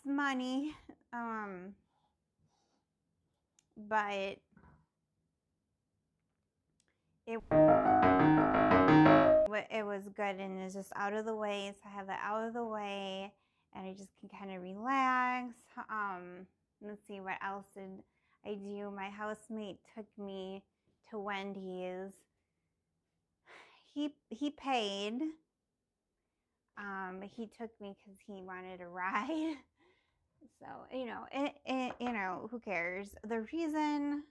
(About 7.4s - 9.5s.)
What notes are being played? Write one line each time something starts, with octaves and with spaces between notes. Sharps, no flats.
D#3 D#5
G#1 F5
G#1 F#5
F#2
D#3
G#1
G#1
F#2
D#3
G#1 C#5
D#5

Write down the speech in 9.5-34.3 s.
was it was good and it's just out of the way. So I have that out of the way, and I just can kind of relax. Um, let's see what else did I do. My housemate took me to Wendy's. He he paid. Um, he took me because he wanted a ride. So, you know, it, it, you know, who cares? The reason,